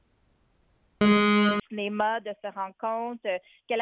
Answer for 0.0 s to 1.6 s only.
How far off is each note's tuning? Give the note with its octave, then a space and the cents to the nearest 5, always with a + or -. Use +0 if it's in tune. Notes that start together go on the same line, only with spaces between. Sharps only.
G#3 +0